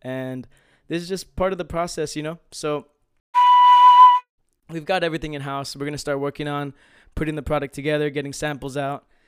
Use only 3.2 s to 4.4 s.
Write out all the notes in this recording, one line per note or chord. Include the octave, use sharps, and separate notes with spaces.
B5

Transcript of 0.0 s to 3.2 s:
And this is just part of the process, you know? So